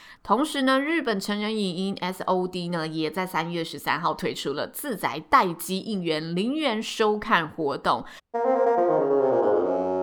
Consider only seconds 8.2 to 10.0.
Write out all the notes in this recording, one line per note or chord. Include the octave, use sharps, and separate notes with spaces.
A#3
C4
A#3
A#3
F3
D#3
C#3
C#3
C3
A#2
G#2
F2
F#2